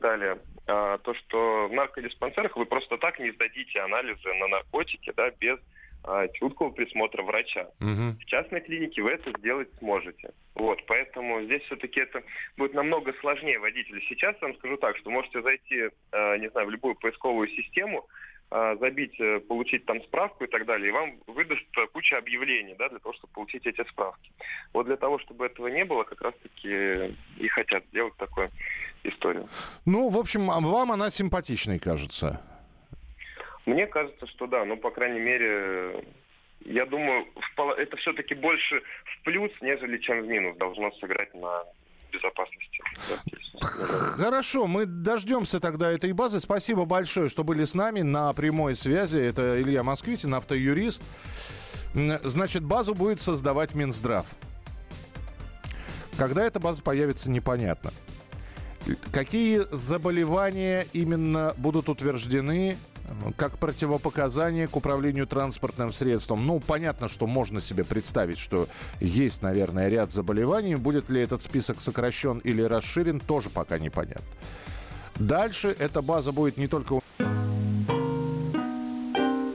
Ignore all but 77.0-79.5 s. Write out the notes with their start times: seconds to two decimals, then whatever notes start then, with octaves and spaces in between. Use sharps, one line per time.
77.20 G#2 G#3 B3
77.88 D#2 C3 A#4 B5
78.54 B3 D#4
79.15 C4 D4 G4 A#4 G5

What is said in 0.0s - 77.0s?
далее, а, то, что в наркодиспансерах вы просто так не сдадите анализы на наркотики, да, без чуткого присмотра врача. мгм. В частной клинике вы это сделать сможете. Вот, поэтому здесь все-таки это будет намного сложнее водителю. Сейчас я вам скажу так, что можете зайти, э, не знаю, в любую поисковую систему, э, забить, э, получить там справку и так далее, и вам выдаст куча объявлений, да, для того, чтобы получить эти справки. Вот для того, чтобы этого не было, как раз-таки и хотят сделать такую историю. ну, в общем, а вам она симпатичной кажется. Мне кажется, что да, ну, по крайней мере, я думаю, это все-таки больше в плюс, нежели чем в минус должно сыграть на безопасности. Хорошо, мы дождемся тогда этой базы. Спасибо большое, что были с нами на прямой связи. Это Илья Москвитин, автоюрист. Значит, базу будет создавать Минздрав. Когда эта база появится, непонятно. Какие заболевания именно будут утверждены как противопоказание к управлению транспортным средством. Ну, понятно, что можно себе представить, что есть, наверное, ряд заболеваний. Будет ли этот список сокращен или расширен, тоже пока непонятно. Дальше эта база будет не только у